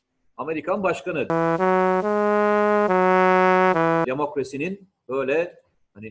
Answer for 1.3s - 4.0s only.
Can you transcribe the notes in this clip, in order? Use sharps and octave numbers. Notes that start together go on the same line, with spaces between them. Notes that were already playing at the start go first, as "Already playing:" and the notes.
Already playing: E3
F#3
G#3
F#3
E3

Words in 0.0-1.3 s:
Amerikan başkanı